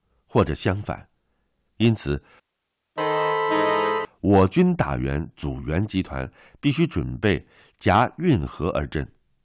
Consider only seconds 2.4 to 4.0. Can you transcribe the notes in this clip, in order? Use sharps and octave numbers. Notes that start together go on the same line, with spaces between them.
D#3 D#4 A4 C5 B5
G#2 E3 D#4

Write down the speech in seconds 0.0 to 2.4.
或者相反。因此，